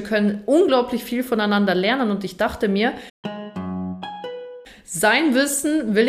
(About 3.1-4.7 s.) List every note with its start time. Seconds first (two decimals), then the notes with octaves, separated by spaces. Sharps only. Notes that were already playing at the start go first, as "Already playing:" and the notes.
3.25 G#3
3.56 F#2
4.03 G#5
4.24 B4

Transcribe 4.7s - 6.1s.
sein Wissen will